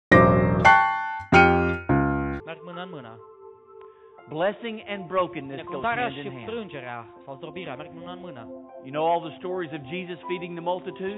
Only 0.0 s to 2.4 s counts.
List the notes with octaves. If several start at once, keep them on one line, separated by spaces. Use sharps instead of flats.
E1 A1 F#3 C5 D6 A#6
G5 A5 C#6 F#6 C7
F2 G4 G5 F6 C#7 D#7
C#2